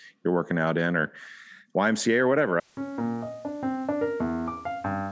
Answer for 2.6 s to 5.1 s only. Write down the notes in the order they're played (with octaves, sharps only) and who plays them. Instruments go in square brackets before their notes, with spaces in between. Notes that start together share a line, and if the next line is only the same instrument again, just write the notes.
[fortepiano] C#4
A#2
D#5
D4
C4
D4
A#4
E2
D6
F5
G2